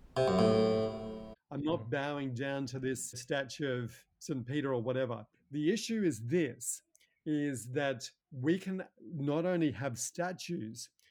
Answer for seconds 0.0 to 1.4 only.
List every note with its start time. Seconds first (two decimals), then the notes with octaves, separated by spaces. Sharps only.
0.17 C3
0.28 F#2
0.39 A2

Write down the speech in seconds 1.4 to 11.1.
I'm not mm. bowing down to this statue of St. Peter or whatever. The issue is this is that we can not only have statues,